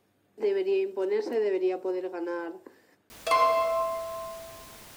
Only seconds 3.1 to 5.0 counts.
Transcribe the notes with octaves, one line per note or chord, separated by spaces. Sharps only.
E5 C6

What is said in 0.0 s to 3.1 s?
debería imponerse, debería poder ganar